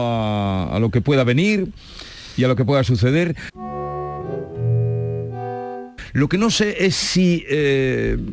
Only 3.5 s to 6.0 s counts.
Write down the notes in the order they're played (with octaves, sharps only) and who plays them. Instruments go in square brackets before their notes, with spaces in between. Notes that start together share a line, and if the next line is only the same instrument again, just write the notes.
[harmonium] D2 F#4 [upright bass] A3
[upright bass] F#2 [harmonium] C#3 E3 G4
[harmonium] E2
[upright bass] A#2
[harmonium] B3 G4